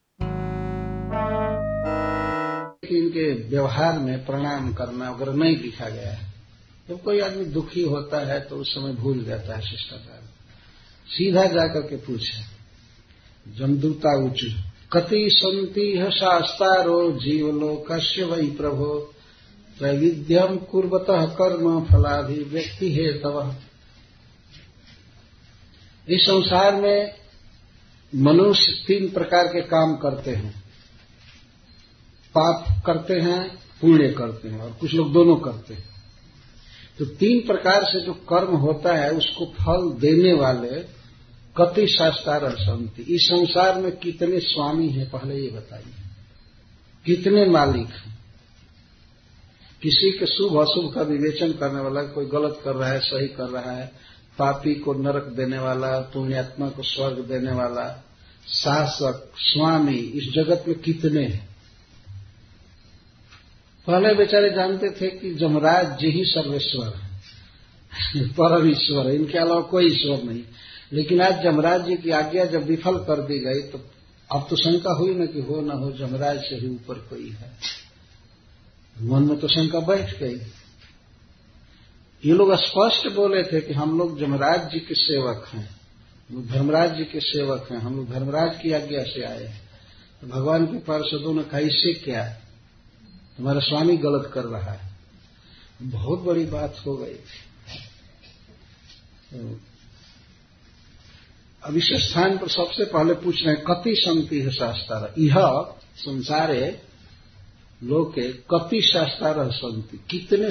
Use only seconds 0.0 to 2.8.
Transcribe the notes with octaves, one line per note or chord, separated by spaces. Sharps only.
G#1 F#3
A3 D#5
D#3 D4 B4 E5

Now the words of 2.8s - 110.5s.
कि इनके व्यवहार में प्रणाम करना अगर नहीं लिखा गया है जब तो कोई आदमी दुखी होता है तो उस समय भूल जाता है शिष्टाचार। सीधा जाकर के पूछे। जमदूता उच्च कति संति शास्तारो जीवलोकस्य वही प्रभो? वैविध्यम कुर्वत कर्म फलाभिव्यक्ति है तव इस संसार में मनुष्य तीन प्रकार के काम करते हैं। पाप करते हैं, पुण्य करते हैं, और कुछ लोग दोनों करते हैं। तो तीन प्रकार से जो कर्म होता है, उसको फल देने वाले कति शास्त्रार संति। इस संसार में कितने स्वामी हैं, पहले ये बताइए। कितने मालिक हैं? किसी के शुभ अशुभ का विवेचन करने वाला, कोई गलत कर रहा है, सही कर रहा है, पापी को नरक देने वाला, पुण्यात्मा को स्वर्ग देने वाला, शासक, स्वामी, इस जगत में कितने हैं? पहले बेचारे जानते थे कि जमराज जी ही सर्वेश्वर है। परम ईश्वर है। इनके अलावा कोई ईश्वर नहीं। लेकिन आज जमराज जी की आज्ञा जब विफल कर दी गई तो अब तो शंका हुई ना कि हो ना हो, जमराज से ही ऊपर कोई है। मन में तो शंका बैठ गई। ये लोग स्पष्ट बोले थे कि हम लोग जमराज जी के सेवक हैं। धर्मराज जी के सेवक हैं। हम लोग धर्मराज की आज्ञा से आए हैं। तो भगवान के पार्षदों ने कहा क्या? तुम्हारा स्वामी गलत कर रहा है। बहुत बड़ी बात हो गई। थी तो अब इस स्थान पर सबसे पहले पूछ रहे हैं, कति संति है शास्त्र यह संसारे लोके कति शास्त्र संति। कितने